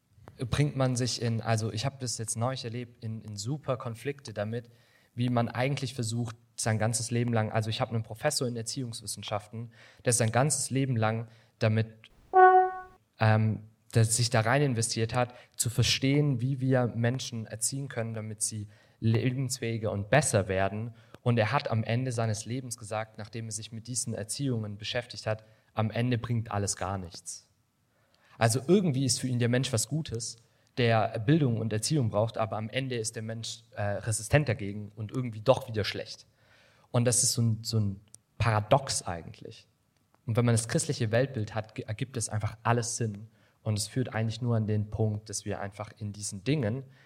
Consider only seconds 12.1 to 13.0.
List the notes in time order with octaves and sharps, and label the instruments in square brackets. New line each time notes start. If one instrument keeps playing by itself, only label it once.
[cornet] F#4